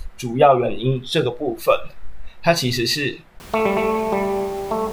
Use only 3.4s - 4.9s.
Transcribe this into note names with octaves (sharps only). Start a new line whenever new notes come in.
A3
G3
A3
G3
A3